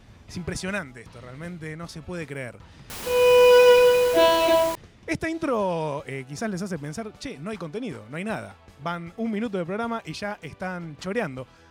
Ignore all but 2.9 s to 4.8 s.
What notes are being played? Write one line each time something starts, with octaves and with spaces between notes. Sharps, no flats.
B4
E4